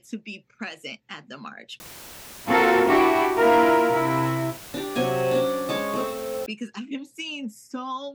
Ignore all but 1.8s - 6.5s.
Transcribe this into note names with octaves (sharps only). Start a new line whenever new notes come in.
A#3 C4 F4 F#4 A4 A#4
D4 E4 F#4 G4
A#3 D4 E4 F4 A#4
C3 E4
D4 G4
C3 F#3 G#5 C#6
C#4 D4
G#3 C#5 A5
A3 C4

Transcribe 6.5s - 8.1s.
because I am seeing so